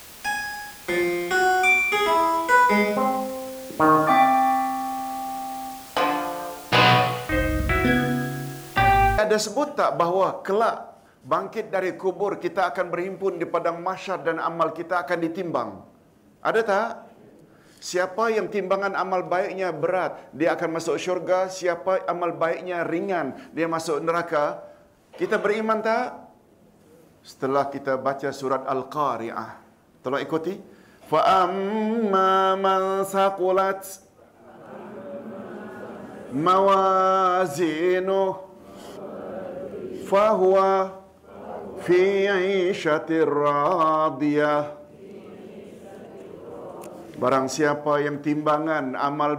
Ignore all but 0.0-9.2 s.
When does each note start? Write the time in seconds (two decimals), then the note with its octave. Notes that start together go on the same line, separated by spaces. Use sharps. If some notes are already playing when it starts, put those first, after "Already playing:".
0.25 G#5
0.89 F3
1.31 F#4
1.64 D6
1.92 G#4
2.06 E4
2.49 B4
2.70 G#3
2.97 C4
3.80 D#3
4.07 C4 E5 G5 C#6 D6 A6
5.97 D3 F3
6.73 B1 F#3 G#3 B3
7.29 F#1 C2 D#4 C5
7.69 E4 F#4
7.85 C#3 B3 G#6
8.77 G#1 A#2 G4